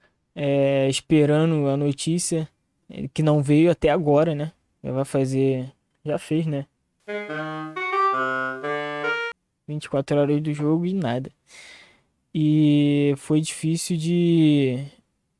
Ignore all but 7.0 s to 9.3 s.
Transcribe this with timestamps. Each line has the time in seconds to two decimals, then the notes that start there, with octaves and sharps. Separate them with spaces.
7.08 G#3
7.29 D#3
7.76 F#4
7.92 G4
8.14 C3
8.63 D3
9.04 A#4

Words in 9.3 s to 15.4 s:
24 horas do jogo e nada. E foi difícil de.